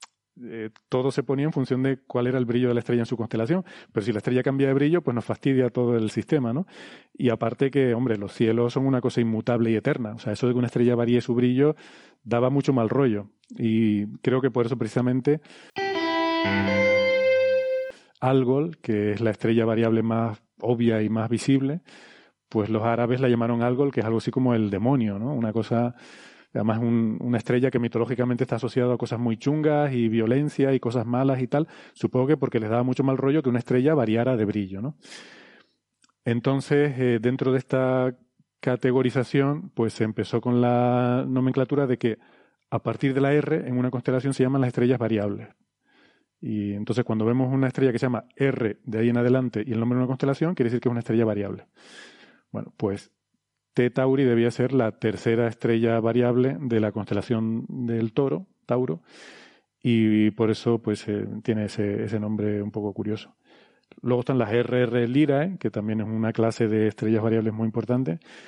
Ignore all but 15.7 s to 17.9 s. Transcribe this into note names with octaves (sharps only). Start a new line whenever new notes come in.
G4
E4
G2
C5